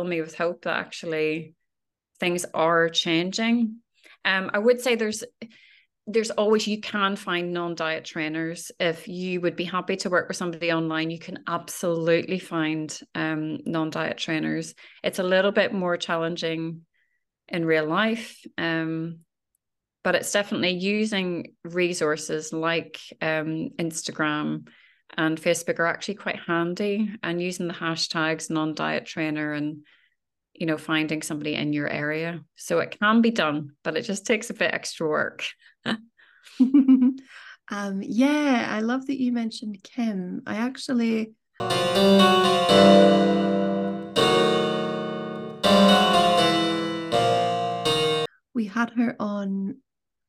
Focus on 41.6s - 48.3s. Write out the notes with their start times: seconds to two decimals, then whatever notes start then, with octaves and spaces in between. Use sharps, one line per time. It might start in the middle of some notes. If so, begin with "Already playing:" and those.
Already playing: A#2 F#3
41.70 F3 F4
41.95 G3 G4
42.19 F#3 F#4
42.44 F3 F4
42.69 G2 D3 E3 F3 E4
44.16 A2 D#3 F#3 D#4
45.64 G#2 F3 G3 G4
45.88 F#3 F#4
46.14 F3 F4
46.38 E3 E4
47.12 A#2 F3
47.86 D#3 D#4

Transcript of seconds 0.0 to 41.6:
me with hope that actually things are changing. Um, I would say there's there's always you can find non-diet trainers if you would be happy to work with somebody online you can absolutely find um, non-diet trainers it's a little bit more challenging in real life um, but it's definitely using resources like um, instagram and facebook are actually quite handy and using the hashtags non-diet trainer and you know finding somebody in your area. So it can be done but it just takes a bit extra work. Um yeah i love that you mentioned kim. I actually